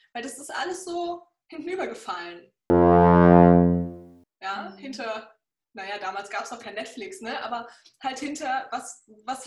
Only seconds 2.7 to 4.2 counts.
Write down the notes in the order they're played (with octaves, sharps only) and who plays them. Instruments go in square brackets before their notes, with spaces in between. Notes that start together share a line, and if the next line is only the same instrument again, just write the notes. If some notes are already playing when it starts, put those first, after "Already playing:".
Already playing: [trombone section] F2